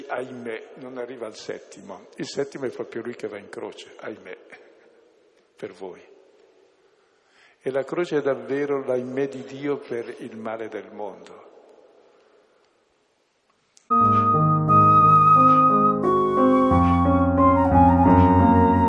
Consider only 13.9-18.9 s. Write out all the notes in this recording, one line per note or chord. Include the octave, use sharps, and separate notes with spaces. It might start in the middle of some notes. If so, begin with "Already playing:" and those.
Already playing: A#3 D#6
G#2
D#3
G#2 D#6
D#3
C4
G#3
F#4 C#6
C4
F2
C#4
C#4 C6
A#5
F#5
F2 G#5
A#5
G#5
F#2 A#5
A#3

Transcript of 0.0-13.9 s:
ahimè, non arriva al settimo. Il settimo è proprio lui che va in croce, ahimè, per voi. E la croce è davvero l'ahimè di Dio per il male del mondo.